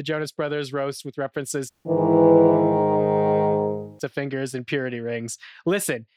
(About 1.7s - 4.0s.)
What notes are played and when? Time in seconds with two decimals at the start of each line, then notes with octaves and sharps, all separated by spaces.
1.88 G#2 D#3 E3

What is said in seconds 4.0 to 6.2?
to fingers and purity rings. Listen,